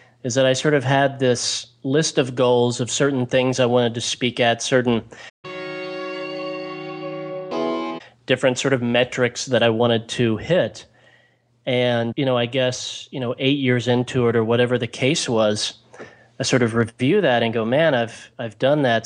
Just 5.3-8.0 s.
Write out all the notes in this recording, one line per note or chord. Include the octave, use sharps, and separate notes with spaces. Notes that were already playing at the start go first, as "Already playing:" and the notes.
D#3 F#3 C#5
F3 B3 E4 G#4